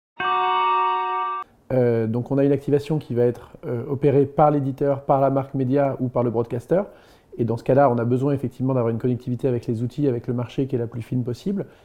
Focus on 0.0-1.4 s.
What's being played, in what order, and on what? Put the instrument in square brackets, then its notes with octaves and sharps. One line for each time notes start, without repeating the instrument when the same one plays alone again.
[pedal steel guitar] F#4 [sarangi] A#5 [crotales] D6 G6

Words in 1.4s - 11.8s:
donc on a une activation qui va être opérée par l'éditeur, par la marque média ou par le broadcaster. Et dans ce cas-là, on a besoin effectivement d'avoir une connectivité avec les outils, avec le marché qui est la plus fine possible.